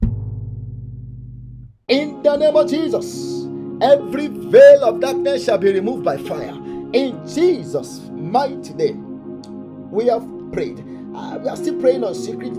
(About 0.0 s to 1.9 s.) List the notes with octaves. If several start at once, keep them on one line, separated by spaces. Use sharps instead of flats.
G#1 B2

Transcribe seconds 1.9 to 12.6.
In the name of Jesus, every veil of darkness shall be removed by fire. In Jesus' mighty name, we have prayed. Uh, we are still praying on secret.